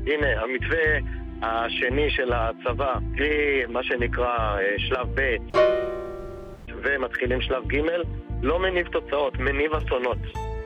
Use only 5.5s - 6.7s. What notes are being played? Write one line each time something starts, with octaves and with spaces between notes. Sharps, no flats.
G3 F4 F#4 B4 D#5